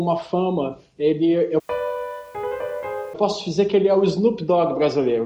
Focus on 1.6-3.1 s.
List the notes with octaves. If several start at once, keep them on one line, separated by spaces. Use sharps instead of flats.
B4 D5
G#4
B4
C5
B4 D5
G#4 C5